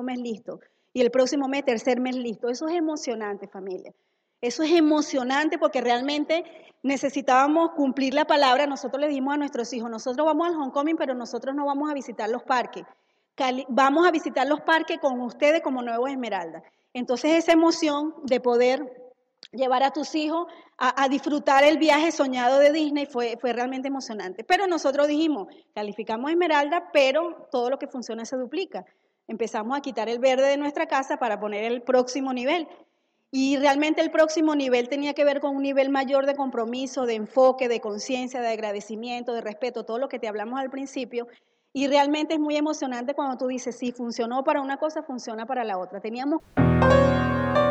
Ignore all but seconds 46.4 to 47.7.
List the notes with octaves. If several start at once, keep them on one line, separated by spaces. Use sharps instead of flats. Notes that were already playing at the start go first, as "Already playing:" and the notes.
E2 B2
C5
C#5
D5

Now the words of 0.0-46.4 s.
mes listo. Y el próximo mes, tercer mes listo. Eso es emocionante, familia. Eso es emocionante porque realmente necesitábamos cumplir la palabra. Nosotros le dimos a nuestros hijos, nosotros vamos al homecoming, pero nosotros no vamos a visitar los parques vamos a visitar los parques con ustedes como Nuevo Esmeralda. Entonces esa emoción de poder llevar a tus hijos a, disfrutar el viaje soñado de Disney fue, fue realmente emocionante. Pero nosotros dijimos, calificamos Esmeralda, pero todo lo que funciona se duplica. Empezamos a quitar el verde de nuestra casa para poner el próximo nivel. Y realmente el próximo nivel tenía que ver con un nivel mayor de compromiso, de enfoque, de conciencia, de agradecimiento, de respeto, todo lo que te hablamos al principio. Y realmente es muy emocionante cuando tú dices, si funcionó para una cosa, funciona para la otra. Teníamos